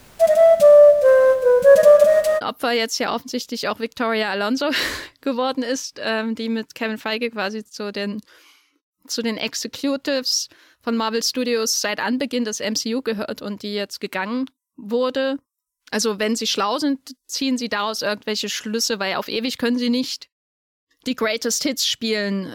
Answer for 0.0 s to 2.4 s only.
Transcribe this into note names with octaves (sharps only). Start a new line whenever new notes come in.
E5
D#5
E5
D5
C5
B4
C#5
D#5
D5
D5
D#5
D#5